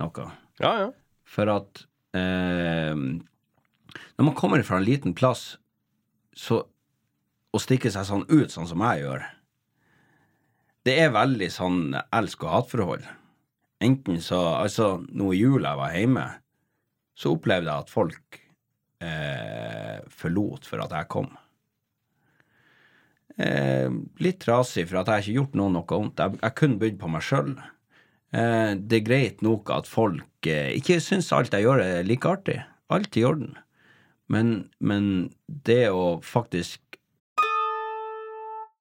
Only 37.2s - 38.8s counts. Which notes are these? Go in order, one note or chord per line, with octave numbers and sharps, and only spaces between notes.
A4 D#6